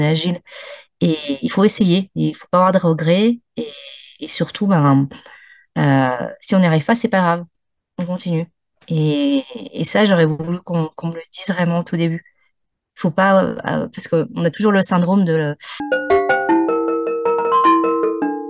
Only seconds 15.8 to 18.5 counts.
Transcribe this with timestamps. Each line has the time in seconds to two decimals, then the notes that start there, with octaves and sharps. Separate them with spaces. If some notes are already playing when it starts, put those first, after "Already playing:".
Already playing: D4
15.92 C5
16.10 G4 F5
16.29 C5 G5
16.49 E4 A5
16.69 A#4
16.88 A#4
17.07 A#4
17.25 A#4 A#5
17.38 A#5
17.45 A#4
17.52 C6
17.64 E4 C6
17.84 A#4
18.03 A4
18.22 D4